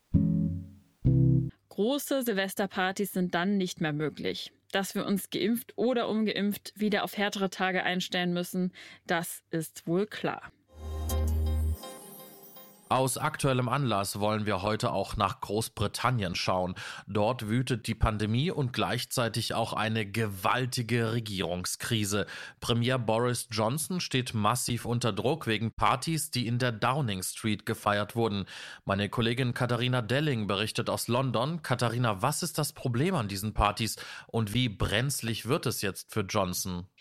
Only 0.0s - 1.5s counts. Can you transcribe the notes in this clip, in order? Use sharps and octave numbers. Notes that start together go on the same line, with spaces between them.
F#2 E3 G#3 C#4
C2 C3 E3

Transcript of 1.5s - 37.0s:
große Silvesterpartys sind dann nicht mehr möglich. Dass wir uns geimpft oder ungeimpft wieder auf härtere Tage einstellen müssen, das ist wohl klar. Aus aktuellem Anlass wollen wir heute auch nach Großbritannien schauen. Dort wütet die Pandemie und gleichzeitig auch eine gewaltige Regierungskrise. Premier Boris Johnson steht massiv unter Druck wegen Partys, die in der Downing Street gefeiert wurden. Meine Kollegin Katharina Delling berichtet aus London. Katharina, was ist das Problem an diesen Partys und wie brenzlig wird es jetzt für Johnson?